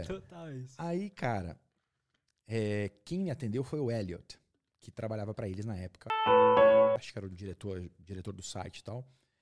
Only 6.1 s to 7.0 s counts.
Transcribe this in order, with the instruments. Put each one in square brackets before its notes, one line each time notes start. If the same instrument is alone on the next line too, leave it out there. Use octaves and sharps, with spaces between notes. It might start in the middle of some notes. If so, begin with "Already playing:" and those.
Already playing: [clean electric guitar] A4
[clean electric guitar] A2 [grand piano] B4
[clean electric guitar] A2 [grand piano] C#5